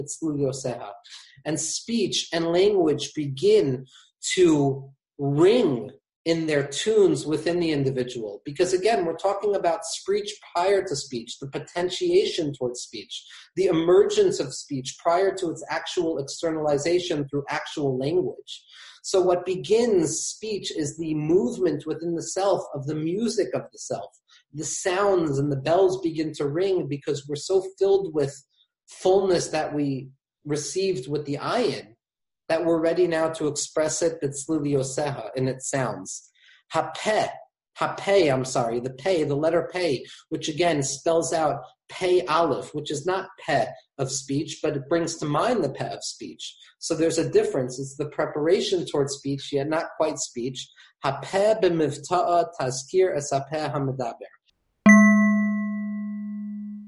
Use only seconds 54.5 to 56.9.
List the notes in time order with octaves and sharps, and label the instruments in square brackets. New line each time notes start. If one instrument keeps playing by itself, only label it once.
[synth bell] G#3 B6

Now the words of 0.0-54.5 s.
yoseha and speech and language begin to ring in their tunes within the individual. Because again, we're talking about speech prior to speech, the potentiation towards speech, the emergence of speech prior to its actual externalization through actual language. So what begins speech is the movement within the self of the music of the self. The sounds and the bells begin to ring because we're so filled with fullness that we received with the ayin that we're ready now to express it yoseha in its sounds. Hapeh, hapeh, I'm sorry, the pay, the letter pay, which again spells out pay aleph, which is not peh of speech, but it brings to mind the peh of speech. So there's a difference. It's the preparation towards speech, yet not quite speech. Hapeh b'mivta'a tazkir esapeh hamadaber.